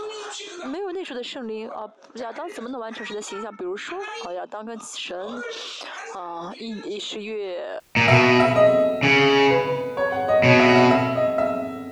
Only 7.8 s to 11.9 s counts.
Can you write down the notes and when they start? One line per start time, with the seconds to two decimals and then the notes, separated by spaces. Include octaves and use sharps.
7.97 A#2
8.08 B2 E5
8.40 E5
8.56 D#5
9.03 C#3
9.50 B4
9.97 C#5
10.12 F#5
10.28 D#5
10.44 B2 C#5
10.60 E5
10.69 F#5
10.76 E5
10.91 E5
11.15 D#5
11.38 E5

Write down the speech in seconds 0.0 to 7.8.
没有那时候的圣灵啊，亚当怎么能完成神的形象？比如说，啊，亚当跟神，啊，一一十月